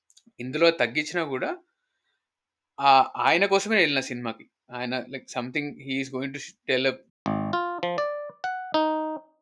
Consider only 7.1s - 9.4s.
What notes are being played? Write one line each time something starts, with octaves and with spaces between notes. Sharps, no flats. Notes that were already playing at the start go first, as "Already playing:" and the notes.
G#1
F4
F3
D5
F#5
D#4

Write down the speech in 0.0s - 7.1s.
ఇందులో తగ్గించినా కూడా ఆ ఆయన కోసమే వెళ్ళిన సినిమాకి. ఆయన like something he's going to tell a